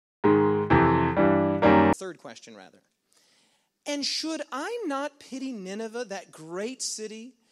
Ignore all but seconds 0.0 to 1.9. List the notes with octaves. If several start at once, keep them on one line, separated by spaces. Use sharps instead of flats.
G#2 D#3 G#3
F2 C3 E3
G2 E3 G3
F#2 D#3 G3 A#3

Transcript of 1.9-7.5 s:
third question, rather. And should I not pity Nineveh, that great city,